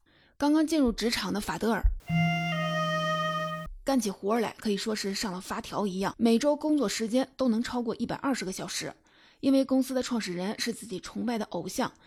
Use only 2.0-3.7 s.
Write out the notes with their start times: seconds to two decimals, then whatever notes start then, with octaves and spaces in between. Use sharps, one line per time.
2.09 E3 F5
2.53 D#5